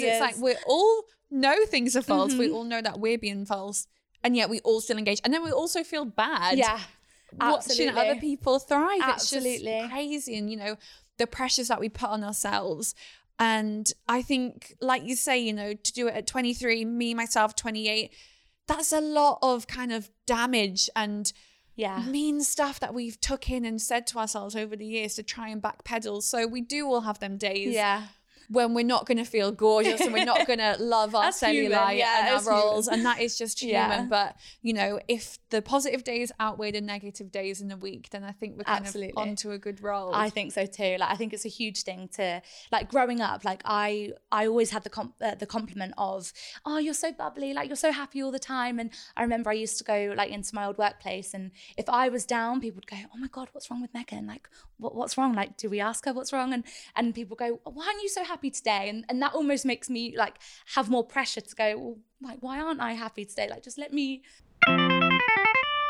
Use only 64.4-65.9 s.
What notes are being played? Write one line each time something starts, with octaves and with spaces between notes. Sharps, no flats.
F5
F3 C4 E5
D5
C5
E5
C5
B4
A4
G4
A4
C5
D5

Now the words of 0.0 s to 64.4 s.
because it's like we all know things are false. We Mm-hmm. all know that we're being false, and yet we all still engage. And then we also feel bad. yeah. watching other people thrive. Absolutely. It's just crazy, and you know the pressures that we put on ourselves. And I think, like you say, you know, to do it at 23, me myself 28, that's a lot of kind of damage and Yeah. mean stuff that we've took in and said to ourselves over the years to try and backpedal. So we do all have them days Yeah. When we're not going to feel gorgeous and we're not going to love our human, cellulite yeah, and our it's human. rolls and that is just human Yeah. but you know if the positive days outweigh the negative days in a week then i think we're kind Absolutely. of onto a good roll I think so too. Like I think it's a huge thing to like growing up. Like I I always had the com- uh, the compliment of oh you're so bubbly, like you're so happy all the time. And I remember I used to go like into my old workplace, and if I was down, people would go oh my god what's wrong with Megan? Like what, what's wrong? Like do we ask her what's wrong? And and people go why aren't you so happy today? And and that almost makes me like have more pressure to go well like why aren't i happy today? Like just let me